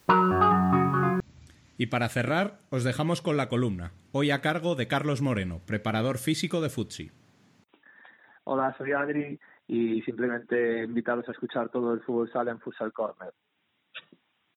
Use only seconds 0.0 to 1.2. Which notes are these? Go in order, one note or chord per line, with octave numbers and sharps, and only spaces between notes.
F#3 A#4
F#2
G#4
F#2
C#3 F#4
F#3
F4